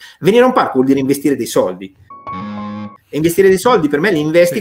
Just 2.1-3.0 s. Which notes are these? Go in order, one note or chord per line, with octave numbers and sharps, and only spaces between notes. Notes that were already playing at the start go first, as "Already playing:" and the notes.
Already playing: C#6
C#6
F#2
G#2
C6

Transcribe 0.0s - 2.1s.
venire a un parco vuol dire investire dei soldi.